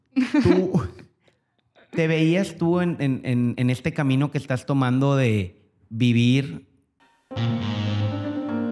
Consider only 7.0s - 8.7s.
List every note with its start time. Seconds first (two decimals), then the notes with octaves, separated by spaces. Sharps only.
7.31 C4
7.36 A#2 A#3
7.61 G#2
7.86 C4
7.99 C4
8.11 D4
8.24 D4
8.35 C4
8.48 A#3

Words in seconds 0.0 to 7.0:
Tú... ¿Te veías tú en, este camino que estás tomando de vivir